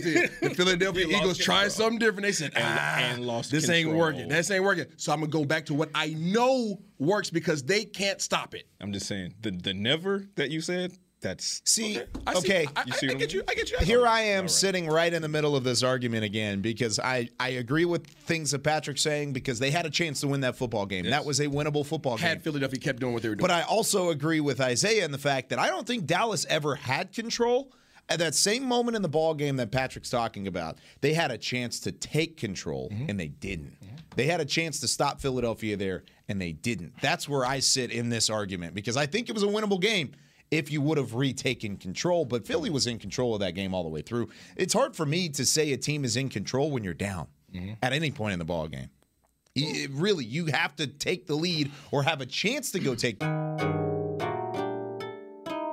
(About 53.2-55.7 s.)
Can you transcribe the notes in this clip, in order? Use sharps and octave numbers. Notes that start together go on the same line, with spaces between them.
D#3 F#5 G#5 B5
G2 D#3 G#4 C#5 F#5
A#2 A3 A#3 F#4
G3 D4 G4
A4
D#4 E4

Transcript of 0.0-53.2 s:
Eagles did. The Philadelphia Eagles tried control. something different. They said, ah, and lost this ain't working. This ain't working. So I'm gonna go back to what I know works because they can't stop it. I'm just saying the the never that you said. That's See, I see- okay. I, You I, see I what get you. I get you. Here I am sitting right in the middle of this argument again because I, I agree with things that Patrick's saying because they had a chance to win that football game. That was a winnable football game. Had Philadelphia kept doing what they were doing. But I also agree with Isaiah in the fact that I don't think Dallas ever had control. At that same moment in the ball game that Patrick's talking about, they had a chance to take control Mm-hmm. and they didn't. They had a chance to stop Philadelphia there and they didn't. That's where I sit in this argument because I think it was a winnable game if you would have retaken control, but Philly was in control of that game all the way through. It's hard for me to say a team is in control when you're down Mm-hmm. at any point in the ball game. You- really, you have to take the lead or have a chance to go take